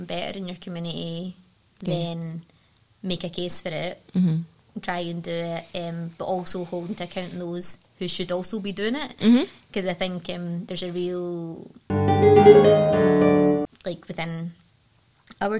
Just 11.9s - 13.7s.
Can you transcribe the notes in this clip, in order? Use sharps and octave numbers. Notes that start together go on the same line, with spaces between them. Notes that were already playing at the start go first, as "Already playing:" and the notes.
Already playing: G2 D3 G3
G4
G#4
D#2 D#3 G#3 G4
G#4
C#5
D#5
D2 D3 F#3
D5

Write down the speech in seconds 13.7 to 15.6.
like within our